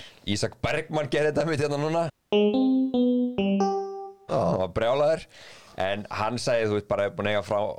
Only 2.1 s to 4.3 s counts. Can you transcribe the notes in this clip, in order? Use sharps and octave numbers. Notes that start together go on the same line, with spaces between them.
G#3
C4
B3
G3
G4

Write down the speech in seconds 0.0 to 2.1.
Ísak Bergmann gerði þetta mitt hérna núna.